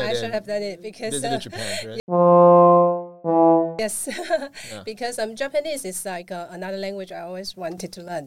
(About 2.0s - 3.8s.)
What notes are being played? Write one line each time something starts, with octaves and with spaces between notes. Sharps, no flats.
F3
E3